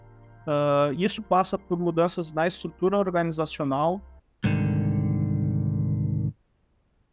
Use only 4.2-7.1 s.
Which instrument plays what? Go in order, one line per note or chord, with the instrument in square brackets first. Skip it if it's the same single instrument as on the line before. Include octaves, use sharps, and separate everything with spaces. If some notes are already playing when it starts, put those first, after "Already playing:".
[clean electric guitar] C2 G#2 D3 D#3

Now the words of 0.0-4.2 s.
Isso passa por mudanças na estrutura organizacional,